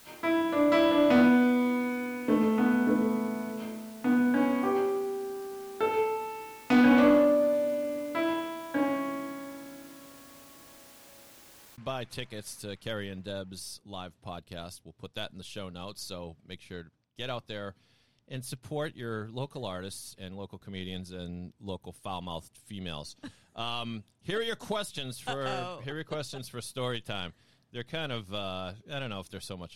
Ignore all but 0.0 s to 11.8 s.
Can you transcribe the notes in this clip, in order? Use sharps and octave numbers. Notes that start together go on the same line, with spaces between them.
E4
D4
E4
D4
B3
A3
B3
A3
B3
C#4
G4
A4
B3
C#4
D4
E4
C#4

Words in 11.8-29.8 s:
buy tickets to Kerri and Deb's live podcast. We'll put that in the show notes. So make sure to get out there and support your local artists and local comedians and local foul mouthed females. Um, here are your questions for Uh-oh. here are your questions for story time. They're kind of uh, I don't know if they're so much